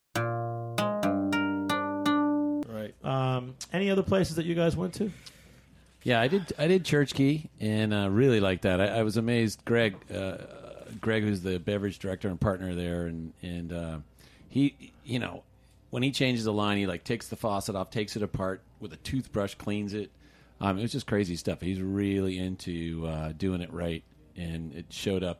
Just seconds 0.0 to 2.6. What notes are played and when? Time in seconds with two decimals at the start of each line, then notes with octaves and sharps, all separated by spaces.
0.15 A#2
0.78 G#3
1.03 G2
1.32 A#4
1.69 D4
2.06 D4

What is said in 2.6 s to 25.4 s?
Right. Um, any other places that you guys went to? Yeah, I did. I did Church Key and uh, really liked that. I, I was amazed. Greg, uh, Greg, who's the beverage director and partner there, and and uh, he, you know, when he changes a line, he like takes the faucet off, takes it apart with a toothbrush, cleans it. Um, it was just crazy stuff. He's really into uh, doing it right, and it showed up.